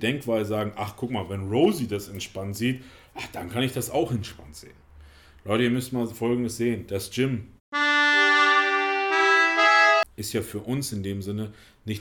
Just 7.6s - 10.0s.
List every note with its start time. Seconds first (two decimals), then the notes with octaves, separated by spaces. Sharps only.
7.74 D4
8.15 G4
9.11 E4
9.58 G#4 E5